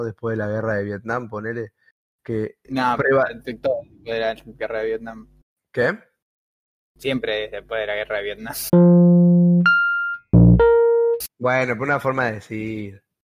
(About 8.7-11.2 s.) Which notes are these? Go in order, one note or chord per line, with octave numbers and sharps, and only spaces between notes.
F3
F6
A#1
A#4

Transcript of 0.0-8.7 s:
Después de la guerra de Vietnam, ponele que No, Prueba- de la guerra de Vietnam. ¿qué? Siempre es después de la guerra de Vietnam.